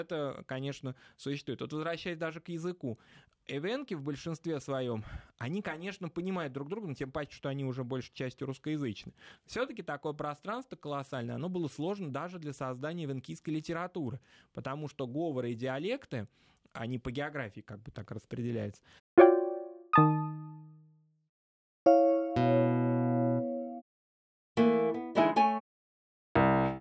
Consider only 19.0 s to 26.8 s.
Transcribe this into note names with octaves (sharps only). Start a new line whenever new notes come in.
F4 F#4 C#5 D5 G5
D#3 A5 D#6
E4 C#5 F5
B2
E3 A3 A#3
B3
D3 E3 G#3 D#4 E4 G#4
A3 C#5 G#5
C2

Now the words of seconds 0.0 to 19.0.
это, конечно, существует. Вот возвращаясь даже к языку, эвенки в большинстве своем, они, конечно, понимают друг друга, но тем паче, что они уже большей частью русскоязычны. Все-таки такое пространство колоссальное, оно было сложно даже для создания эвенкийской литературы, потому что говоры и диалекты, они по географии как бы так распределяются,